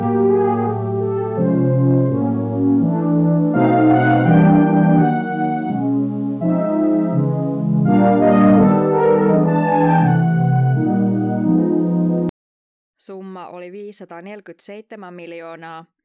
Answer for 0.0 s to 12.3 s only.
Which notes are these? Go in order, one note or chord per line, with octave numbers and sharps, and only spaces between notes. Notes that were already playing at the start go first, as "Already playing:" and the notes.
Already playing: A2 F#3 A#3 G4
G#4
F#4
A2 F#3 A3 G4
A4
C3 F3 G#3 C#4 C5
A2 F#3 A#3 C#4
E3 A3 D4
B2 F#3 A3 C4 D#4 F5
F#5
E3 G3 A#3 D4 G5
D#3 F#3 A#3 F#5
B2 G#3 C#4
F3 G#3 C4 D#4 E5
C#3 E3 G#3
A#2 G3 A#3 D4 F5
D#5
D#3 G3 B3 A4
A#4
E3 G#3 B3 D4 D#5
A5
G#5
G5
C3 E3 A3 F#5
A#2 G3 A#3 D#4 F#5
F3 G#3 B3 D#4